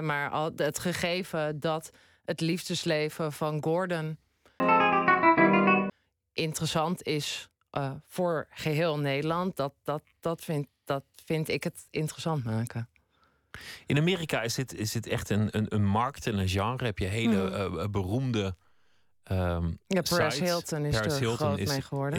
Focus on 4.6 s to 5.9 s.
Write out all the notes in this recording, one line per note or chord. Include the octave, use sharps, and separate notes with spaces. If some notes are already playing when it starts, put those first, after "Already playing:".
Already playing: F3 G#3 C4
A4
G#4
G4
F#4
E4
D#3 G3 B3 E4
F4
F#4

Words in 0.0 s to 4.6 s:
Maar al, het gegeven dat het liefdesleven van Gordon